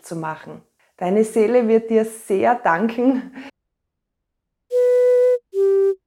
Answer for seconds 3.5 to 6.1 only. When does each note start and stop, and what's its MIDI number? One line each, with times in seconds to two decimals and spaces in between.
4.72 5.34 71
5.54 5.90 67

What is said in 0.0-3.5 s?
zu machen. Deine Seele wird dir sehr danken,